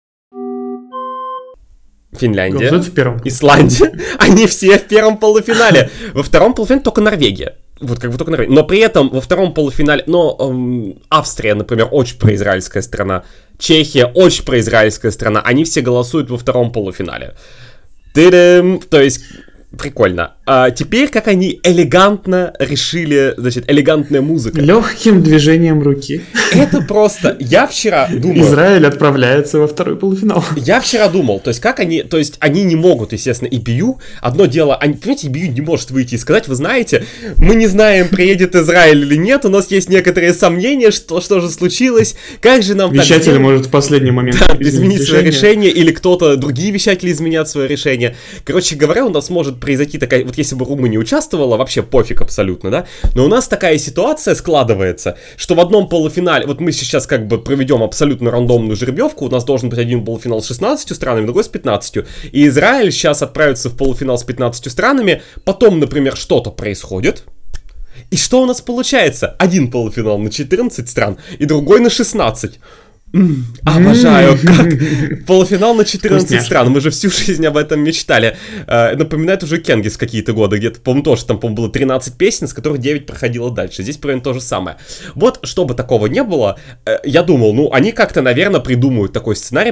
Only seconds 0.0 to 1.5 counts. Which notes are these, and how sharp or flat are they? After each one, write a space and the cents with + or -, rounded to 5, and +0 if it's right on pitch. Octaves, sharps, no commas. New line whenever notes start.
B3 +5 G4 +0
C5 -40 C6 +0